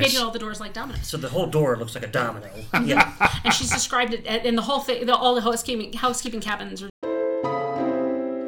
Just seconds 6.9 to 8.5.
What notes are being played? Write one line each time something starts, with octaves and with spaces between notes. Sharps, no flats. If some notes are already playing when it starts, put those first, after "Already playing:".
E4 A4 C5
C#3 A4 B5 D#6 B6
C4 C#4 E4 G4 C5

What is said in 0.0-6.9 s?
painted all the doors like dominoes. So the whole door looks like a domino. Mm-hmm. Yeah. and she's described it in the whole thing the, all the housekeeping housekeeping cabins are